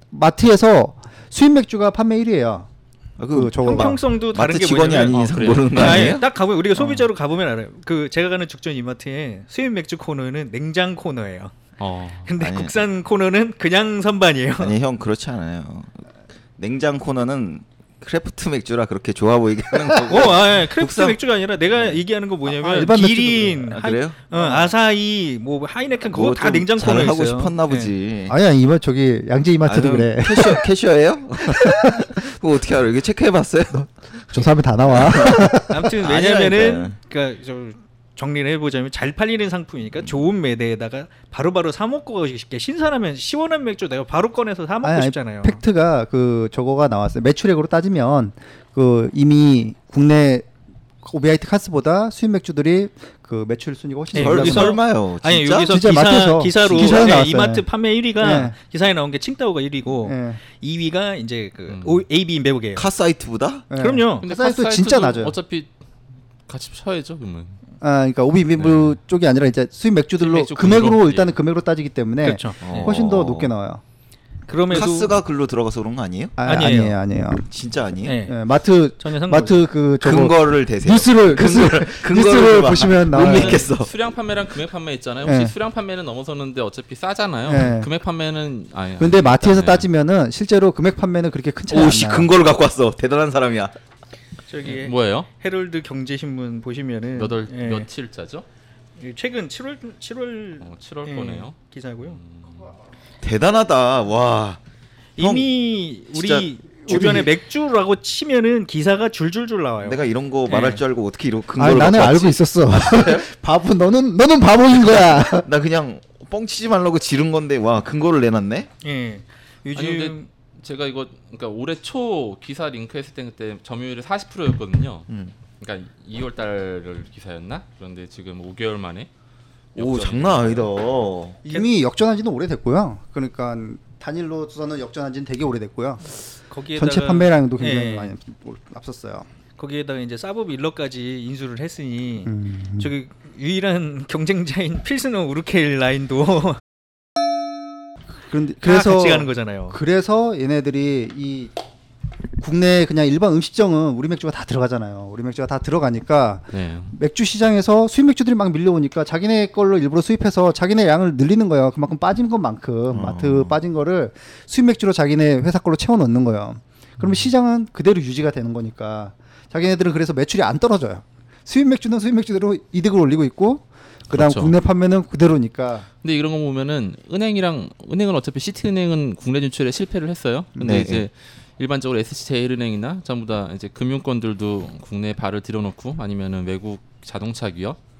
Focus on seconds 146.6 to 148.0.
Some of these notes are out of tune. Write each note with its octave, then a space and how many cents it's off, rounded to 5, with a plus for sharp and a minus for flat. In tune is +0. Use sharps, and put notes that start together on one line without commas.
D4 -35 F5 -35 E6 -30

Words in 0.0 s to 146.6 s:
마트에서 수입 맥주가 판매 1위예요. 아, 그 저거 봐. 형평성도 다른 게 직원이 뭐냐면 아닌 어, 이상 그래요? 모르는 거 아니, 아니에요? 딱 가보면 우리가 소비자로 가보면 알아요. 그 제가 가는 죽전 이마트에 수입 맥주 코너는 냉장 코너예요. 어. 근데 아니. 국산 코너는 그냥 선반이에요. 아니 형 그렇지 않아요. 냉장 코너는 craft 맥주라 그렇게 좋아 보이게 하는 거고. 어, 아, 예. craft 국산- 맥주가 아니라 내가 얘기하는 거 뭐냐면 아, 일반 기린, 아, 그래요? 어, 아사히, 뭐 하이네켄 그거 다좀 냉장 코너에 잘하고 있어요. 싶었나 예. 보지. 아니 아니 이번 저기 양재 이마트도 아유, 그래. cashier cashier예요? 그거 어떻게 알아? 이게 체크해봤어요? 조사하면 다 나와. 아무튼. 왜냐면은 그러니까 저 정리를 해보자면 잘 팔리는 상품이니까 좋은 매대에다가 바로바로 사 먹고 싶게 신선하면 시원한 맥주 내가 바로 꺼내서 사 먹고 아니, 싶잖아요. fact가 그 저거가 나왔어요. 매출액으로 따지면 그 이미 국내 오비 하이트 카스보다 수입 맥주들이 그 매출 순위가 훨씬 설, 여기서- 올라가고 설마요? 아니 진짜? 여기서 진짜 기사 마트에서 기사로 기사에 네, 나왔어요. 이마트 판매 1위가 네. 기사에 나온 게 칭따오가 1위고 예. 2위가 이제 그 음. 오- AB 인베브 거예요. 카스 하이트보다? 예. 그럼요. 근데 하이트 카스 하이트도 진짜 낮아요. 어차피 같이 쳐야죠, 그러면. 아, 그러니까 오비비브 쪽이 아니라 이제 수입 맥주들로 수입 맥주 금액으로 금으로? 일단은 예. 금액으로 따지기 때문에 그렇죠. 어. 훨씬 더 높게 나와요. 그럼에도 카스가 글로 들어가서 그런 거 아니에요? 아, 아니에요. 아니에요, 아니에요. 진짜 아니에요? 네. 예, 마트 전혀 상관 마트 그 저거 근거를 대세요. 뉴스를 뉴스, 근거를 뉴스를 봐. 보시면 못 나와요. 믿겠어. 수량 판매랑 금액 판매 있잖아요. 혹시 네. 수량 판매는 넘어서는데 어차피 싸잖아요. 네. 금액 판매는 아예. 근데 마트에서 네. 따지면은 실제로 금액 판매는 그렇게 큰 차이 안 오씨 나요. 근거를 갖고 왔어. 대단한 사람이야. 저기 뭐예요? 헤럴드 경제신문 보시면은 몇월 예, 며칠자죠? 최근 7월 7월 어, 7월 예, 거네요. 기사고요. 대단하다. 와. 형, 이미 우리 주변에 맥주라고 치면은 기사가 줄줄줄 나와요. 내가 이런 거 네. 말할 줄 알고 어떻게 이런 아니 근거를 나는 갖고 알고? 있었어. 바보 너는 너는 바보인 거야. 나 그냥 뻥치지 말라고 지른 건데 와 근거를 내놨네. 예. 요즘 아니, 근데 제가 이거 그러니까 올해 초 기사 링크했을 때 그때 점유율이 40%였거든요. 음. 그러니까 2월 달 기사였나? 그런데 지금 5개월 만에 오 장난 아니다. 이미 역전한 지는 오래됐고요. 그러니까 단일로서는 역전한 지는 되게 오래됐고요. 거기에다가 전체 판매량도 굉장히 예, 많이 앞섰어요. 거기에다가 이제 사브 밀러까지 인수를 했으니 음. 저기 유일한 경쟁자인 필스너 우르케일 라인도